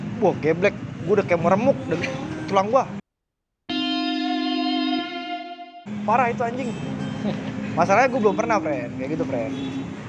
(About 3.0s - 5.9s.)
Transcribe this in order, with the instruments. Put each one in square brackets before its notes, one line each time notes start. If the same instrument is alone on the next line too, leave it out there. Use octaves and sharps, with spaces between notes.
[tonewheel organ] C4 D#4 [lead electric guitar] F4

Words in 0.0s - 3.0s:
wah geblek, gue udah kayak meremuk dan tulang gua